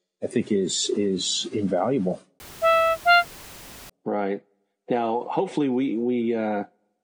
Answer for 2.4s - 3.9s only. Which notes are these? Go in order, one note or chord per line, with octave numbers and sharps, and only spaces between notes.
E5
F5